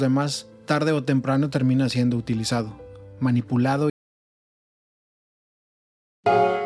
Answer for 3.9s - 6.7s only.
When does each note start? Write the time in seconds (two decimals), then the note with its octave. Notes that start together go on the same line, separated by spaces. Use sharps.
6.26 F#3 G#4 F5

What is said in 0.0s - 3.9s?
demás tarde o temprano termina siendo utilizado, manipulado